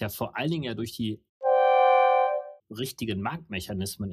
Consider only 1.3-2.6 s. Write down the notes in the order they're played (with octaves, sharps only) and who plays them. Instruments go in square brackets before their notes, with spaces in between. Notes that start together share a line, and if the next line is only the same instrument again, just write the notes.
[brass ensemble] C5 D5 F#5 G5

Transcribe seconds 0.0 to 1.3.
ja vor allen Dingen ja durch die